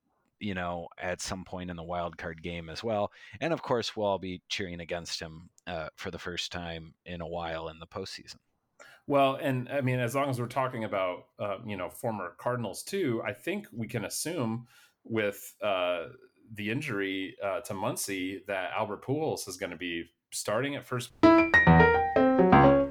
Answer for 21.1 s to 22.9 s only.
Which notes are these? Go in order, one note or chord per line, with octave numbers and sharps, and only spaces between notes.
E4
D7
A#6
E2
A#4
G5
C4
F#3
C#2
C#4